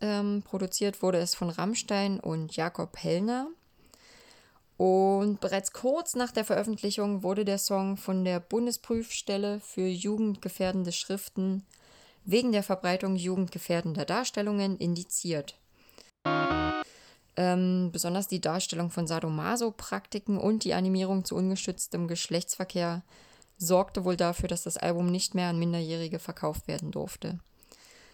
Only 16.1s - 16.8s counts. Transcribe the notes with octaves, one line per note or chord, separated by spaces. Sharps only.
D#3 C#4 F4
D#2 D#4 F#4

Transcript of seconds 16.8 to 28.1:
Ähm, besonders die Darstellung von Sadomaso-Praktiken und die Animierung zu ungeschütztem Geschlechtsverkehr sorgte wohl dafür, dass das Album nicht mehr an Minderjährige verkauft werden durfte.